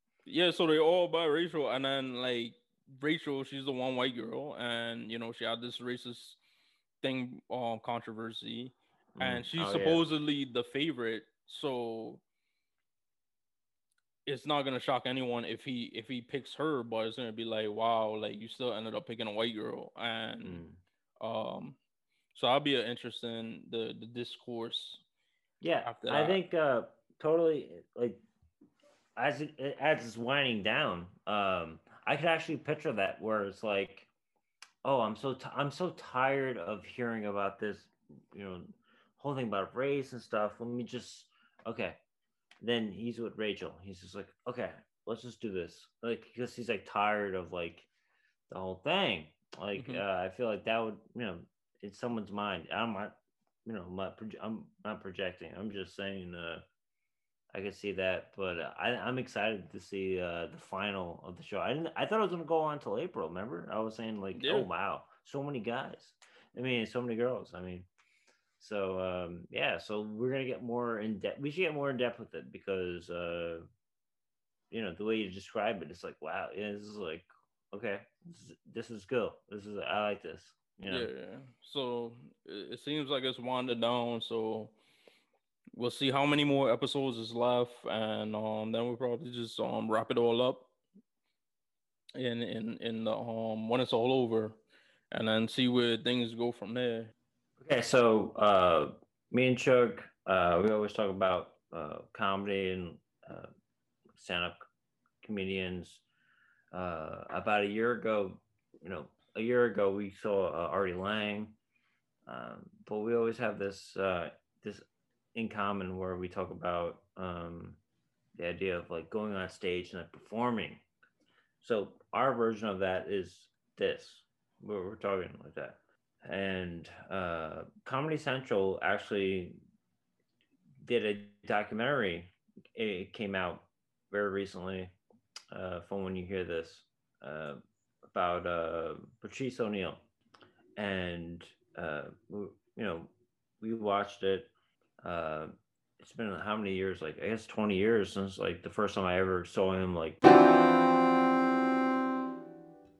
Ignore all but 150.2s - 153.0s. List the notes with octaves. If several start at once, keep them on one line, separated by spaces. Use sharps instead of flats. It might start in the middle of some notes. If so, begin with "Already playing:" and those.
E3 F3 C4 D4 E4 F#4 G4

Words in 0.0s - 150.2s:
yeah, so they're all biracial, and then like Rachael, she's the one white girl, and you know she had this racist thing, um, controversy, and mm, she's oh, yeah. supposedly the favorite. So it's not gonna shock anyone if he if he picks her, but it's gonna be like, wow, like you still ended up picking a white girl, and Mm. um, so I'll be an interesting the the discourse. Yeah, I think uh totally like as it as it's winding down, um, I could actually picture that where it's like, oh, I'm so I'm so tired of hearing about this, you know, whole thing about race and stuff. Let me just okay. Then he's with Rachael. He's just like, okay, let's just do this. Like because he's like tired of like the whole thing. Like Mhm. uh, I feel like that would, you know, in someone's mind. I'm not, you know, I'm not, proje- I'm not projecting. I'm just saying. Uh, I could see that, but I, I'm excited to see uh, the final of the show. I didn't. I thought it was gonna go on till April. Remember, I was saying like, Yeah. oh wow, so many guys. I mean, so many girls. I mean, so um, yeah. So we're gonna get more in depth. We should get more in depth with it because, uh, you know, the way you describe it, it's like, wow, yeah, this is like, okay, this is, this is good. This is I like this. You know? Yeah. So it, seems like it's winding down. So we'll see how many more episodes is left, and um, then we'll probably just um wrap it all up in in in the um when it's all over, and then see where things go from there. Okay, so uh, me and Chuck, uh, we always talk about uh, comedy and uh, stand-up comedians. Uh, about a year ago, you know, a year ago we saw uh, Artie Lange, um, but we always have this uh, this in common where we talk about um, the idea of like going on stage and like, performing. So our version of that is this. We're, we're talking like that and uh, Comedy Central actually did a documentary. It came out very recently, uh, from when you hear this, uh, about uh, Patrice O'Neal, and uh, you know we watched it. Uh, it's been how many years? Like I guess twenty years since like the first time I ever saw him like